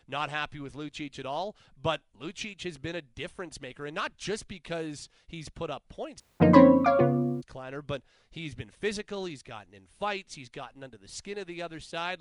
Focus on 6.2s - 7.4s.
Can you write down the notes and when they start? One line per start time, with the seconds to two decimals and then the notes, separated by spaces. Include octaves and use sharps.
6.40 F#2 D3 F3 A#3 B3 D#4
6.53 C4 C#4 C5 C#5 B5
6.85 C#5 F5 D6
6.99 C#3 B3 F4